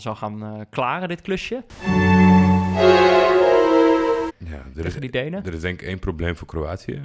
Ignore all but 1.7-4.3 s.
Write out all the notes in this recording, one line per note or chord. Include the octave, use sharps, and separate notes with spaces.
F#2 D3 F#3 A5
F4 F#4 G#4 C5 C#5 E5
E4 A#4 C5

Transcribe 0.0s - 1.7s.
zou gaan klaren, dit klusje.